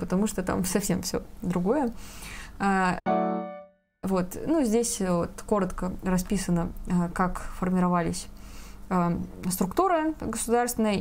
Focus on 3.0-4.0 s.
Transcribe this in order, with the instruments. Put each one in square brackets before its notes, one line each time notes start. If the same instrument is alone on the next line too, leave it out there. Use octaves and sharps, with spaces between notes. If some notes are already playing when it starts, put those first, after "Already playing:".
[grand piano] F#3 A3 E4 D5 F#5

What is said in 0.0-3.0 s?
потому что там совсем все другое. А,